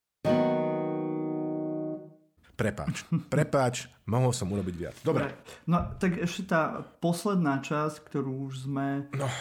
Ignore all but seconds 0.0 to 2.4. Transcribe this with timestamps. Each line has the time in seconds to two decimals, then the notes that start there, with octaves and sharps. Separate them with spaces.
0.25 D#3 F#3 A#3 B3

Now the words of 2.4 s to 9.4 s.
prepáč. Prepáč, mohol som urobiť viac. Dobre. No tak ešte tá posledná časť, ktorú už sme, no.